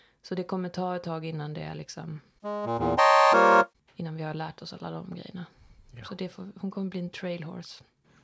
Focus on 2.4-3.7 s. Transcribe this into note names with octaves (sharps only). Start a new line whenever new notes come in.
G#3
A#2
E2 A#2
C#5 D#5 G5 A5 A#5 C6
G3 A#3 F4 A#4 C5 C#5